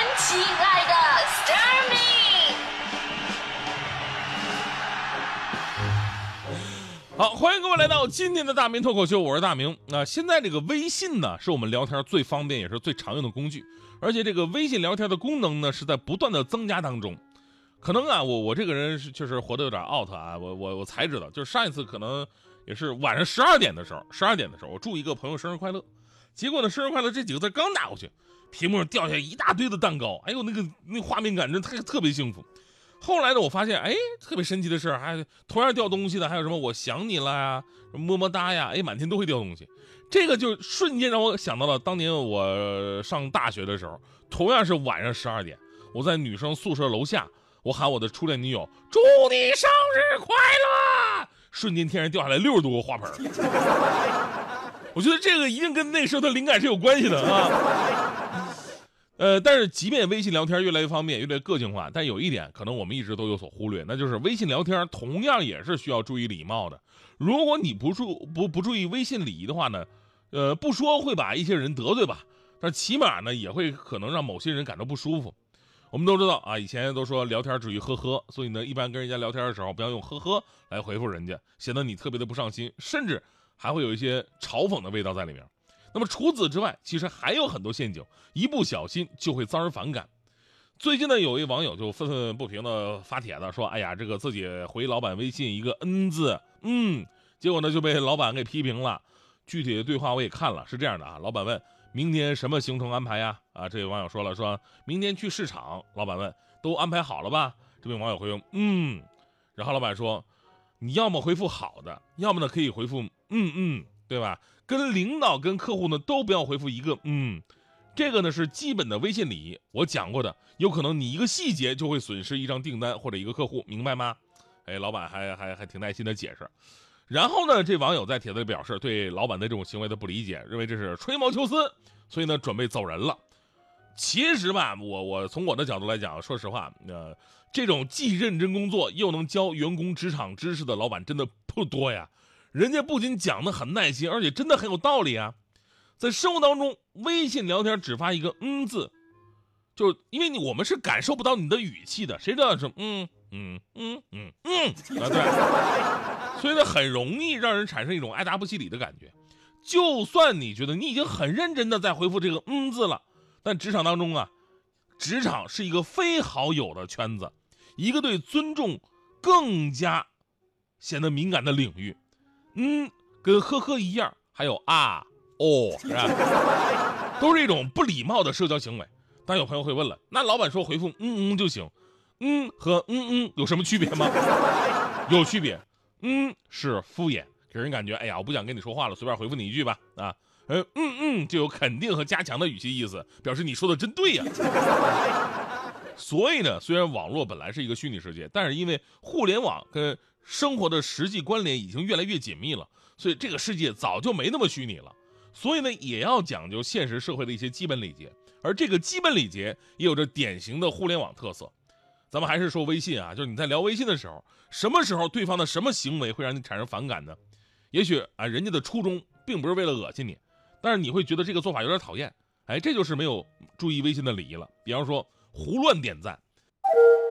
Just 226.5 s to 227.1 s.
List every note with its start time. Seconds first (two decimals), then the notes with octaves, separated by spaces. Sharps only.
226.64 G5
226.70 E5
226.75 A#4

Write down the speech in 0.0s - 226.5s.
亲爱的 Starmy！好，欢迎各位来到今天的大明脱口秀，我是大明。那、现在这个微信呢，是我们聊天最方便也是最常用的工具，而且这个微信聊天的功能呢，是在不断的增加当中。可能啊，我我这个人是确实活得有点 out 啊，我我我才知道，就是上一次可能 也是晚上十二点的时候，十二点的时候，我祝一个朋友生日快乐，结果呢，生日快乐这几个字刚打过去，屏幕上掉下一大堆的蛋糕，哎呦，那个那画面感真特特别幸福。后来呢，我发现，哎，特别神奇的事儿，还同样掉东西的，还有什么我想你了呀，么么哒呀，哎，满天都会掉东西。这个就瞬间让我想到了当年我上大学的时候，同样是晚上十二点，我在女生宿舍楼下，我喊我的初恋女友，祝你生日快乐，瞬间天上掉下来六十多个花盆。我觉得这个一定跟那时候的灵感是有关系的啊。呃，但是即便微信聊天越来越方便，越来越个性化，但有一点可能我们一直都有所忽略，那就是微信聊天同样也是需要注意礼貌的。如果你不注不不注意微信礼仪的话呢，呃，不说会把一些人得罪吧，但起码呢也会可能让某些人感到不舒服。我们都知道啊，以前都说聊天只宜呵呵，所以呢，一般跟人家聊天的时候不要用呵呵来回复人家，显得你特别的不上心，甚至还会有一些嘲讽的味道在里面。那么除此之外，其实还有很多陷阱，一不小心就会遭人反感。最近呢，有一网友就愤愤不平的发帖子说：“哎呀，这个自己回老板微信一个 N 字，嗯，结果呢就被老板给批评了。具体的对话我也看了，是这样的啊，老板问明天什么行程安排呀？啊，这位网友说了，说明天去市场。老板问都安排好了吧？这位网友回应嗯，然后老板说，你要么回复好的，要么呢可以回复嗯嗯。对吧？跟领导、跟客户呢，都不要回复一个嗯，这个呢是基本的微信礼仪。我讲过的，有可能你一个细节就会损失一张订单或者一个客户，明白吗？哎，老板还还还挺耐心的解释。然后呢，这网友在帖子里表示对老板的这种行为的不理解，认为这是吹毛求疵，所以呢准备走人了。其实吧，我我从我的角度来讲，说实话，呃，这种既认真工作又能教员工职场知识的老板真的不多呀。人家不仅讲的很耐心，而且真的很有道理啊！在生活当中，微信聊天只发一个“嗯”字，就因为你我们是感受不到你的语气的，谁知道是“嗯嗯嗯嗯嗯”啊？对，所以呢，很容易让人产生一种爱答不理的感觉。就算你觉得你已经很认真的在回复这个“嗯”字了，但职场当中啊，职场是一个非好友的圈子，一个对尊重更加显得敏感的领域。嗯，跟呵呵一样，还有啊哦，是吧？都是一种不礼貌的社交行为。但有朋友会问了，那老板说回复嗯嗯就行，嗯和嗯嗯有什么区别吗？有区别，嗯是敷衍，给人感觉哎呀，我不想跟你说话了，随便回复你一句吧。啊，嗯嗯嗯就有肯定和加强的语气意思，表示你说的真对呀。所以呢，虽然网络本来是一个虚拟世界，但是因为互联网跟生活的实际关联已经越来越紧密了，所以这个世界早就没那么虚拟了。所以呢，也要讲究现实社会的一些基本礼节，而这个基本礼节也有着典型的互联网特色。咱们还是说微信啊，就是你在聊微信的时候，什么时候对方的什么行为会让你产生反感呢？也许啊，人家的初衷并不是为了恶心你，但是你会觉得这个做法有点讨厌。哎，这就是没有注意微信的礼仪了。比方说胡乱点赞，